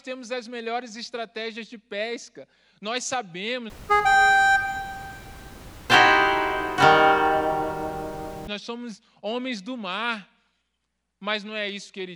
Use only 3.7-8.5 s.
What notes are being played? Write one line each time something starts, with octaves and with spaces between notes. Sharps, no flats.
G#4
G5
D#4 E4 F#4 G4 A4 C5
D#3 G3 F#4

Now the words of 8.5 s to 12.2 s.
nós somos homens do mar. Mas não é isso que ele